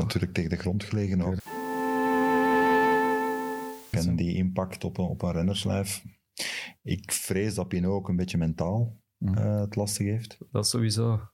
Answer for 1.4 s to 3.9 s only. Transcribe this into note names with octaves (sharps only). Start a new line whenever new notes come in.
C4 A4